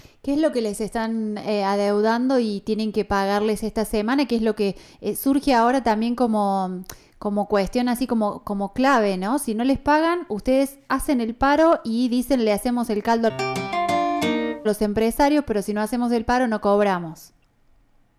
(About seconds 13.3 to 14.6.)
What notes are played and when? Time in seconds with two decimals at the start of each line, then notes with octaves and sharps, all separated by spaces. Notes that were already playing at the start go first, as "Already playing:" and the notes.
Already playing: C3
13.39 G4
13.56 G3 G4
13.73 F4
13.89 D4 F4
14.22 A#3 D#4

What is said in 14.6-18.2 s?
los empresarios, pero si no hacemos el paro no cobramos.